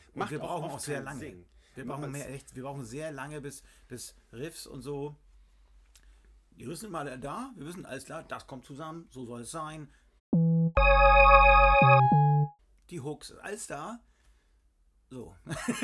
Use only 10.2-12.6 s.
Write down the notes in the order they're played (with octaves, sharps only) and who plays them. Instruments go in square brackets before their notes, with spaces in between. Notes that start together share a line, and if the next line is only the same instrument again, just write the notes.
[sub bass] E3
[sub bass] F#1 [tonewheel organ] C#5 D#6 [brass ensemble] G#5
[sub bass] C3
D3